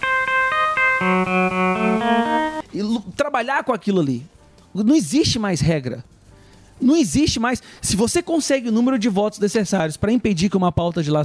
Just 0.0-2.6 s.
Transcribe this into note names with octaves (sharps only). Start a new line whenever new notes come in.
C5
C5
D#5
C5
F#3
F#3
F#3
A3
A#3
D#4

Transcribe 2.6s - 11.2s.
e- trabalhar com aquilo ali. Não existe mais regra. Não existe mais. Se você consegue o número de votos necessários para impedir que uma pauta de lá